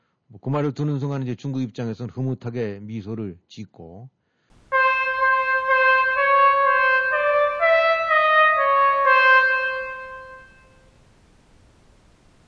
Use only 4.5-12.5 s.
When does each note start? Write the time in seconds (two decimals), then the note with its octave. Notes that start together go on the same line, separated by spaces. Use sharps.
4.73 C5
5.21 C5
5.69 C5
6.17 C#5
6.65 C5
7.13 D5
7.62 E5
8.10 D#5
8.58 C#5
9.06 C5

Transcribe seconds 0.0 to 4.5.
뭐 그 말을 듣는 순간 이제 중국 입장에서는 흐뭇하게 미소를 짓고,